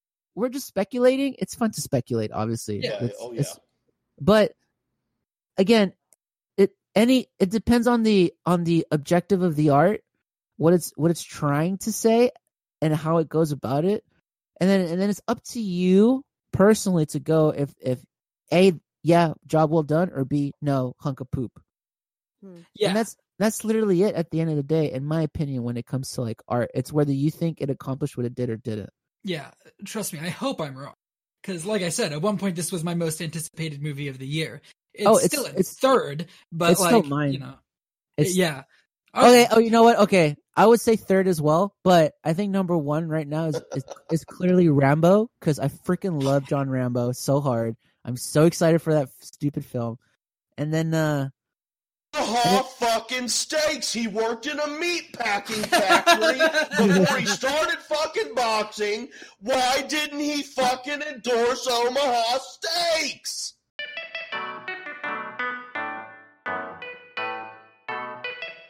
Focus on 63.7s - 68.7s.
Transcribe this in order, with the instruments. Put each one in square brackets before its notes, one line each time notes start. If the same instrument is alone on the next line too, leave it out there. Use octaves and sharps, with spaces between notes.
[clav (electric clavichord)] D5
E5
E5
B2 F#3 A3 D5
F#4
D4
B2 F#3 A3 D4
B3
A2 A3 D4
F#2 E3 A3 B3
B4
A2 A3 B4
B2 A3 A4
B4
E5